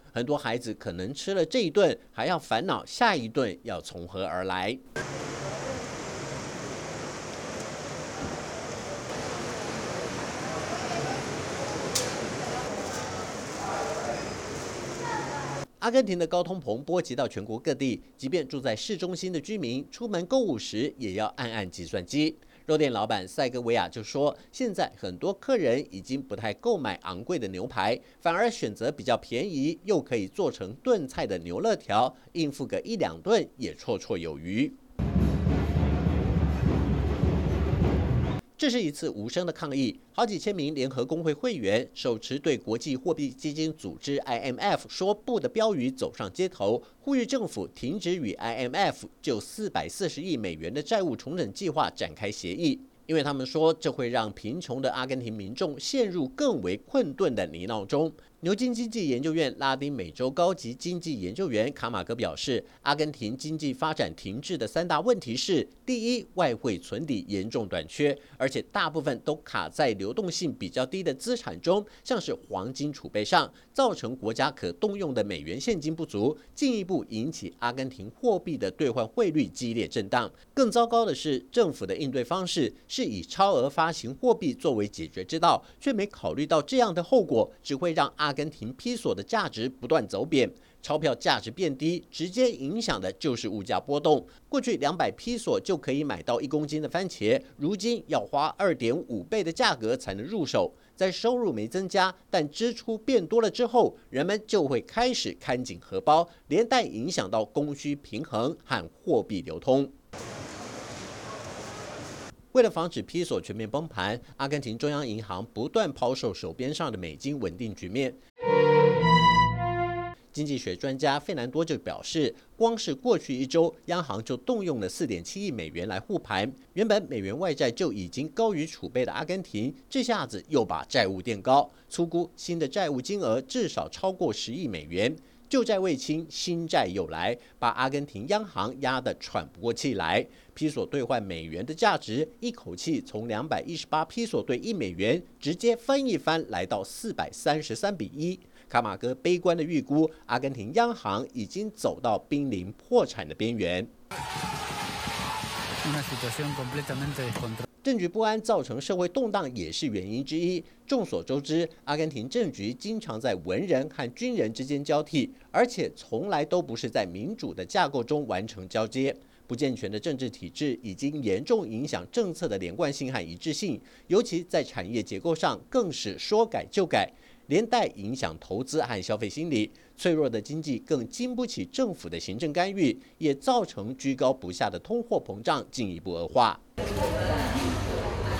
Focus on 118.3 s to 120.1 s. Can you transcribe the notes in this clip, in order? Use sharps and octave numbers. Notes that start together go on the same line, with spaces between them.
D3 F#3 A#4 B4
A#1 E3 B5
F4